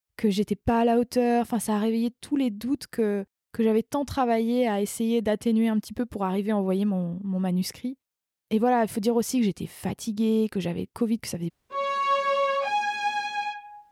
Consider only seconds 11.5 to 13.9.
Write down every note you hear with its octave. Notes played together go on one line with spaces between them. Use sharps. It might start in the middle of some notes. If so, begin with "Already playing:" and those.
C#5
G#5